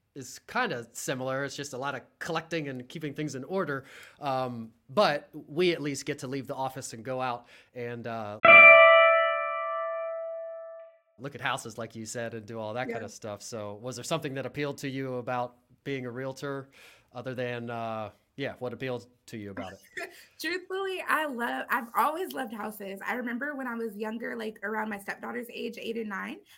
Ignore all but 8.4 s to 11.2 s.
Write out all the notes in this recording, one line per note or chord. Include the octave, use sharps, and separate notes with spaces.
D5 E5